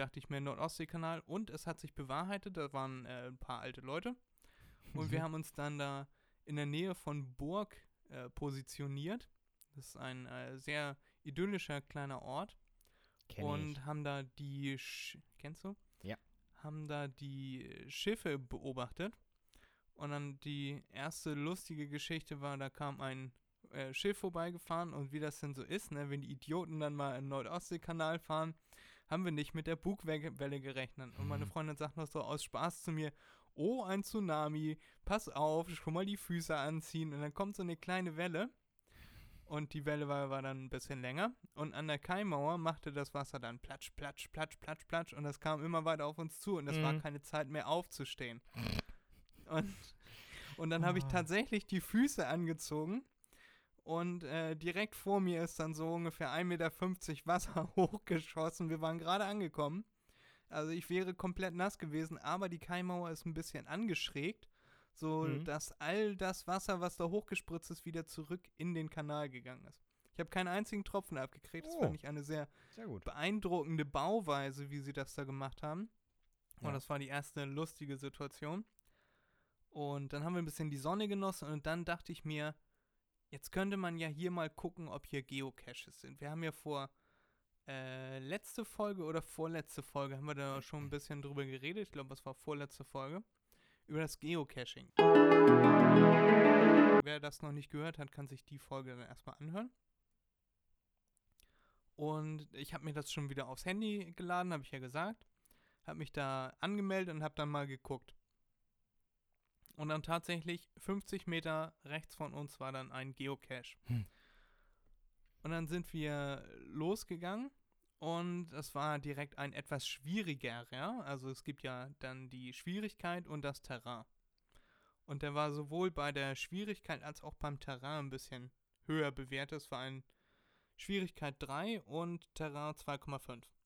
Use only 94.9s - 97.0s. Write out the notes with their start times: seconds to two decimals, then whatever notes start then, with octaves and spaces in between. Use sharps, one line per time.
94.99 E3 G#4
95.15 D4
95.31 G#4
95.47 B2
95.64 G#3 D4
95.80 B2
95.96 G#4
96.12 G#4
96.29 A3
96.45 D4
96.61 A3
96.77 D4